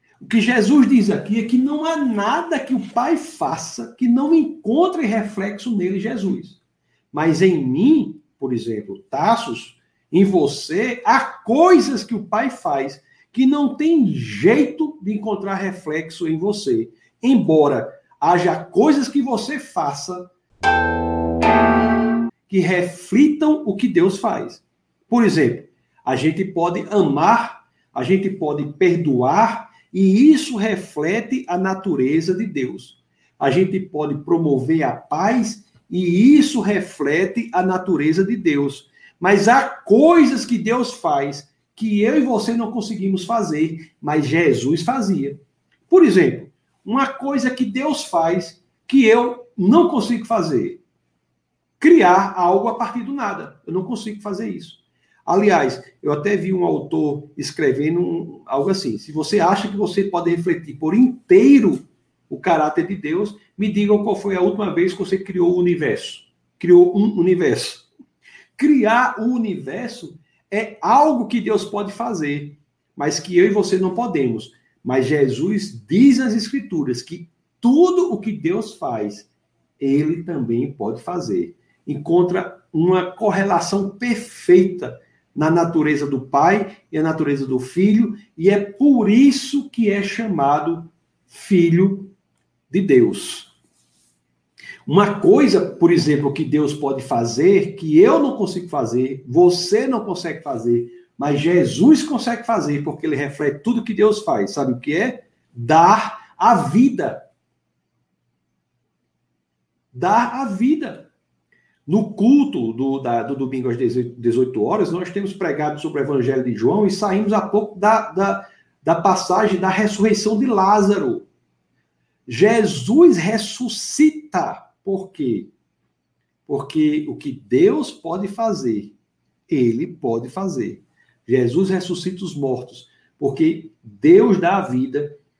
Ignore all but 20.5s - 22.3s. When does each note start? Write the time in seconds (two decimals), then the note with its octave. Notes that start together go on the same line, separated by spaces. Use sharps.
20.63 E2 A4 C5 G5
21.42 A#2 A3 G4 G#4 D#5 E5 A5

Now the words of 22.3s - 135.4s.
que reflitam o que Deus faz. Por exemplo, a gente pode amar, a gente pode perdoar, e isso reflete a natureza de Deus. A gente pode promover a paz, e isso reflete a natureza de Deus. Mas há coisas que Deus faz que eu e você não conseguimos fazer, mas Jesus fazia. Por exemplo, uma coisa que Deus faz que eu não consigo fazer: criar algo a partir do nada. Eu não consigo fazer isso. Aliás, eu até vi um autor escrevendo um, algo assim: se você acha que você pode refletir por inteiro o caráter de Deus, me digam qual foi a última vez que você criou o universo. Criou um universo. Criar o universo é algo que Deus pode fazer, mas que eu e você não podemos. Mas Jesus diz nas Escrituras que tudo o que Deus faz, ele também pode fazer. Encontra uma correlação perfeita na natureza do Pai e na natureza do Filho, e é por isso que é chamado Filho de Deus. Uma coisa, por exemplo, que Deus pode fazer, que eu não consigo fazer, você não consegue fazer, mas Jesus consegue fazer, porque ele reflete tudo que Deus faz. Sabe o que é? Dar a vida. Dar a vida. No culto do, da, do domingo às 18 horas, nós temos pregado sobre o Evangelho de João e saímos há pouco da, da, da passagem da ressurreição de Lázaro. Jesus ressuscita por quê? Porque o que Deus pode fazer, ele pode fazer. Jesus ressuscita os mortos, porque Deus dá a vida,